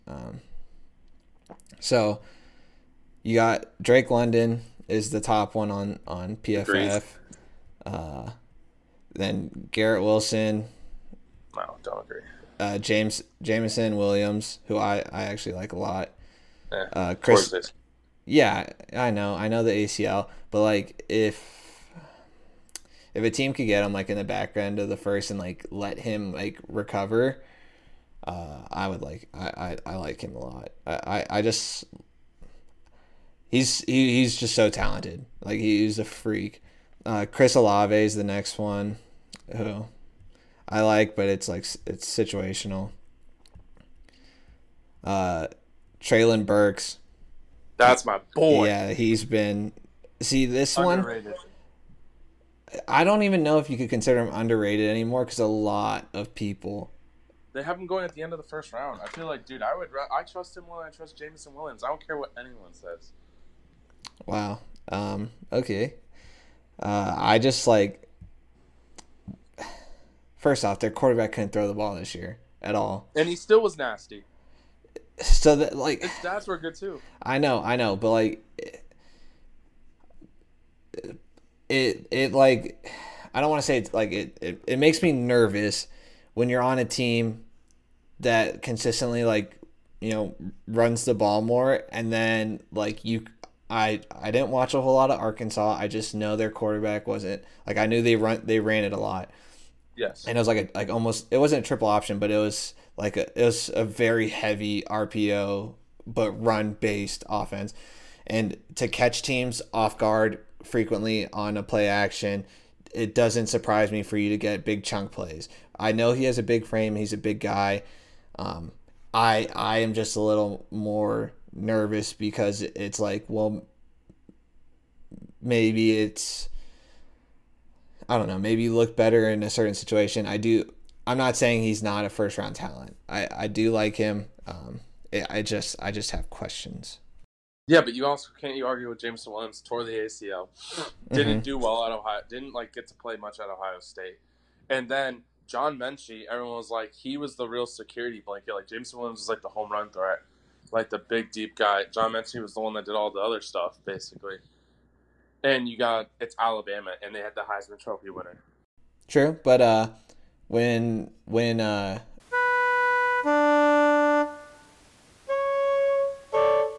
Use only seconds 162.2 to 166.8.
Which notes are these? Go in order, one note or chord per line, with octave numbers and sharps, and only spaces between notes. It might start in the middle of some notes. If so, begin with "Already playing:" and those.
B4
D4
C#5
A4 C#5 D5